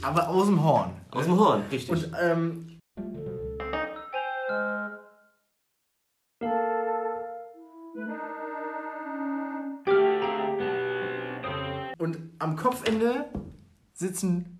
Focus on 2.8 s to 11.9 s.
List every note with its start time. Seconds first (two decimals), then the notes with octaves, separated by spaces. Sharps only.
2.97 F3 G3 A3 F4
3.14 D3 F3 A4
3.26 B2 F3 G3
3.39 C#2
3.60 C4
3.73 D#4
3.96 E6
4.13 C5 G5 G#5 F7
4.49 G#3 F6
6.41 A#3 A4 A#4 F5
7.55 E4
7.96 A3 B4
8.08 D4 D#4 A#4
9.04 C#4
9.87 D2 A3 G4 G5 D6 F6
10.22 C4 G#4 F5 G5 A#5
10.60 B1 B3 F#5 A5
11.02 C4 D4
11.44 F2 C#3 A4 C5 G5 D#6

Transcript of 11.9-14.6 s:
und am Kopfende sitzen